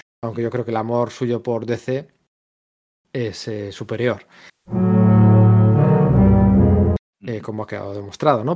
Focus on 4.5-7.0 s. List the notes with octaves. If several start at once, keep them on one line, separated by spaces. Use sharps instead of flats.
A2 F#3
B2 D3 D#3 F#3
C2 G2 A#2 G3
F2 B2 G#3